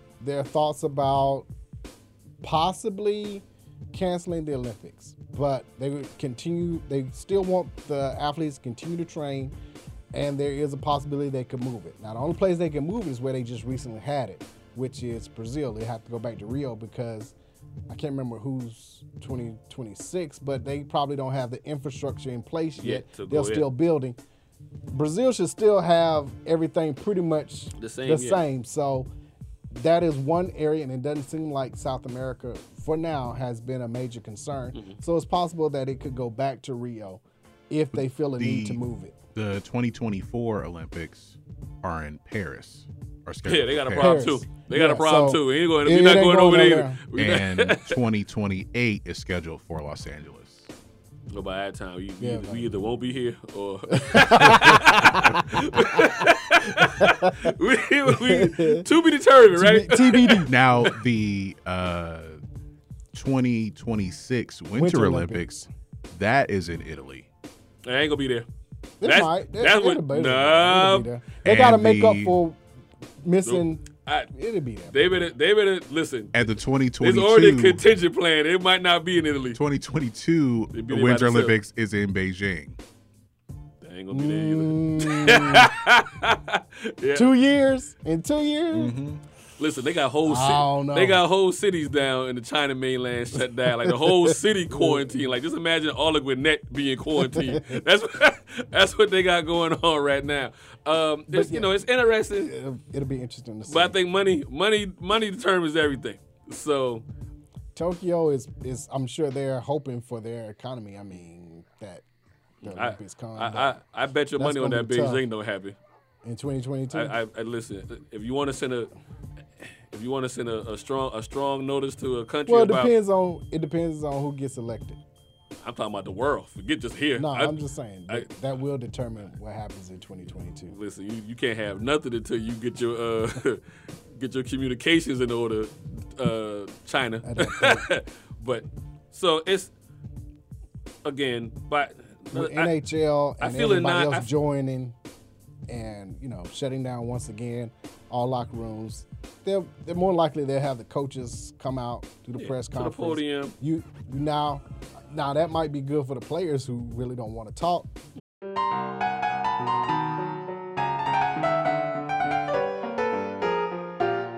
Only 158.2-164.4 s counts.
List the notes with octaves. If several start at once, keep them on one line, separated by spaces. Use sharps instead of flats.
G3
A#5 C6
C2
C2 F#5 G#5
F#5 G#5
C2
A5 B5
B2
A#5 C6
A#5
D#3 A5 B5
F#3
F#3
C#2 G#5 A#5
A5
C#2 A#5
G5 A5
F#5 G#5
D#3
E5 F#5
D3 E5 F#5
D3
G5
D3 F#5
F5 G5
D5
G3 B4 C#5
A#3
A4 B4
G2
F3 G#4 A#4
F3
A#2 F4 G4